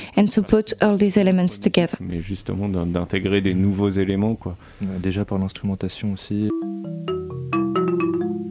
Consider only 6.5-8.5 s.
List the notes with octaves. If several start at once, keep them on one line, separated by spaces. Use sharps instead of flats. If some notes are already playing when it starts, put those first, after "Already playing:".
Already playing: E4
G3
E3
F2 F#4
C3
G3 E4
F3 F#4
F4
G#2 E4
F4
G#3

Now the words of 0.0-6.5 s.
and to put all these elements together. Mais justement d'in- d'intégrer des nouveaux éléments, quoi. Euh, Déjà par l'instrumentation aussi.